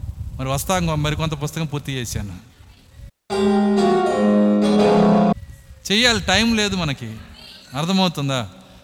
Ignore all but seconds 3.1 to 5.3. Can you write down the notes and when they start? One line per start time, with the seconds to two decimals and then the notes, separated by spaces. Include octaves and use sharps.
3.30 G#3 G4 A#4
3.77 A#3 F4 F#4 A#4
4.06 G#2 D#5
4.62 G#3 B3 C#5 D5
4.78 C#3 E3 F3 G#3 A3 B3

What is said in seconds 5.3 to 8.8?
చేయాలి టైం లేదు మనకి. అర్థమవుతుందా?